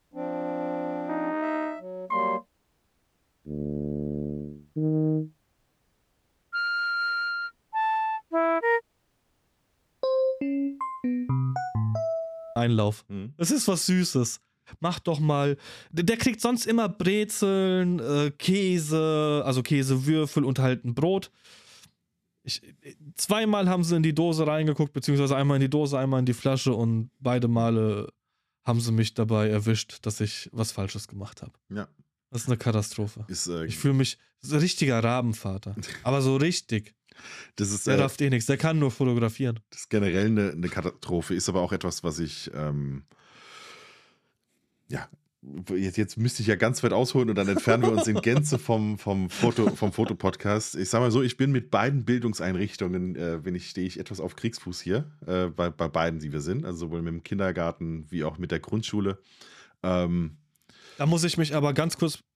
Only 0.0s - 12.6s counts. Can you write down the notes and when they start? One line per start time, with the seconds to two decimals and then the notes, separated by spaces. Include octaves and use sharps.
0.14 F3 C4 D4
1.09 D#4
1.41 E5
1.79 F#3
2.10 F#3 G3 A#3 C6
3.47 D2
4.76 D#3
6.53 F6
7.73 A5
8.32 E4
8.62 A#4
10.03 C5
10.41 C#4
10.81 C6
11.04 B3
11.29 C3
11.56 F#5
11.75 A2
11.95 E5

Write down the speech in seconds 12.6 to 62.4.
Einlauf. Mhm. Es ist was Süßes. Mach doch mal. Der der kriegt sonst immer Brezeln, äh, Käse, also Käsewürfel und halt ein Brot. Ich, zweimal haben sie in die Dose reingeguckt, beziehungsweise einmal in die Dose, einmal in die Flasche und beide Male haben sie mich dabei erwischt, dass ich was Falsches gemacht habe. Ja. Das ist eine Katastrophe. Ist, äh, Ich fühle mich so ein richtiger Rabenvater. Aber so richtig. das ist Der äh, darf eh nichts. Der kann nur fotografieren. Das ist generell eine, eine Katastrophe, ist aber auch etwas, was ich, ähm, ja, jetzt, jetzt müsste ich ja ganz weit ausholen und dann entfernen wir uns in Gänze vom, vom, Foto, vom Fotopodcast. Ich sag mal so, ich bin mit beiden Bildungseinrichtungen, äh, wenn ich stehe ich etwas auf Kriegsfuß hier, äh, bei, bei beiden, die wir sind, also sowohl mit dem Kindergarten wie auch mit der Grundschule. Ähm, Da muss ich mich aber ganz kurz